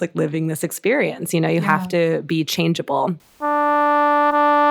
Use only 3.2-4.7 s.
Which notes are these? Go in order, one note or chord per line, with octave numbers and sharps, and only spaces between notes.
D4
D4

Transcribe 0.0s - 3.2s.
like living this experience. You know, you yeah. have to be changeable.